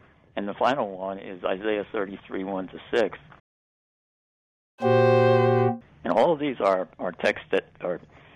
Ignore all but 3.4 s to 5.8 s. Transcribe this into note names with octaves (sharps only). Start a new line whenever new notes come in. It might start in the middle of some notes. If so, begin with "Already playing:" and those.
A#2 F#4 G4 C5